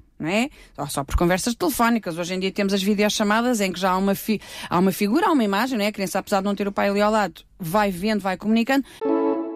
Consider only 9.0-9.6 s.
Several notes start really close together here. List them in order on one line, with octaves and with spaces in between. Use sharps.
A4 C#4 E4